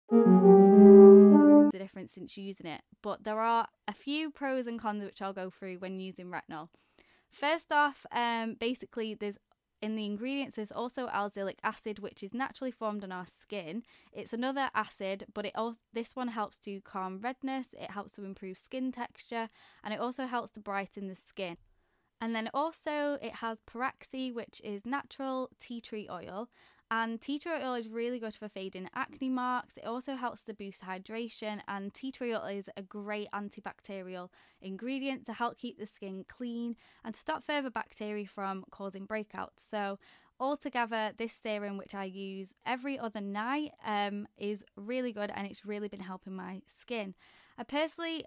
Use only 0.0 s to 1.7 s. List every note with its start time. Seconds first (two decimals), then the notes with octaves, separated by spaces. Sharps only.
0.11 A#3 G#4
0.26 F#3
0.41 F#3 G4
0.56 G3
0.71 G#3
1.31 D4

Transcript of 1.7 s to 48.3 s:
the difference since using it. But there are a few pros and cons which I'll go through when using retinol. First off, um, basically, there's in the ingredients there's also azelaic acid which is naturally formed on our skin it's another acid but it also this one helps to calm redness it helps to improve skin texture and it also helps to brighten the skin and then also it has Paraxy, which is natural tea tree oil. And tea tree oil is really good for fading acne marks. It also helps to boost hydration. And tea tree oil is a great antibacterial ingredient to help keep the skin clean and to stop further bacteria from causing breakouts. So, altogether, this serum, which I use every other night, um, is really good and it's really been helping my skin. I personally